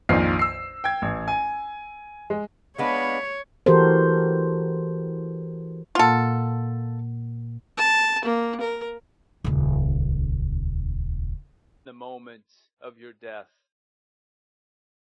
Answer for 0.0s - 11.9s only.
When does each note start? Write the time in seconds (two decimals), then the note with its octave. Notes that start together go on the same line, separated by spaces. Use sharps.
0.09 A#1 F2 A#2 D#3 F4 C7
0.39 E6 C7
0.84 G5 G#6
1.02 A1
1.28 G#5
2.30 G#3
2.78 G#3 B3 D4 C#5 D#5 F5 B5
3.66 E3 F#4 G4 A4 A#4 C5
5.95 A#2 A#3 F4 A4 F#5
7.77 A5
8.25 A#3
8.60 A#4
9.44 D#1 C#2